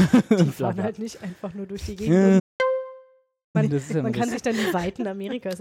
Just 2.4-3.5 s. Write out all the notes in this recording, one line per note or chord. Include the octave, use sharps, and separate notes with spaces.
C5